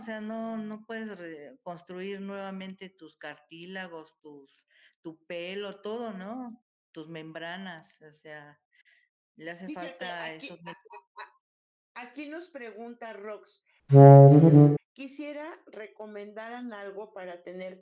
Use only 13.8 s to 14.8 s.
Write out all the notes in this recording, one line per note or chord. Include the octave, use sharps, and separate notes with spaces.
C#3
D3
E3
D3